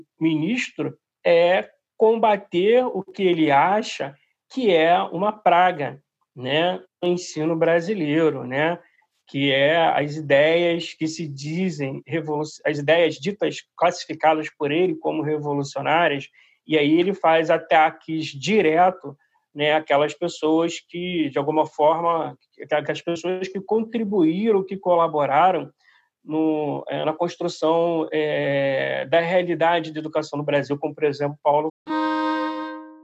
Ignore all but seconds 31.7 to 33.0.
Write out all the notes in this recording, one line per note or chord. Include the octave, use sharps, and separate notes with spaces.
D#4 C5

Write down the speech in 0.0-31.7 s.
ministro, é combater o que ele acha que é uma praga né, no ensino brasileiro, né, que é as ideias que se dizem, as ideias ditas, classificadas por ele como revolucionárias, e aí ele faz ataques direto né, aquelas pessoas que, de alguma forma, aquelas pessoas que contribuíram, que colaboraram no, é, na construção é, da realidade de educação no Brasil, como, por exemplo, Paulo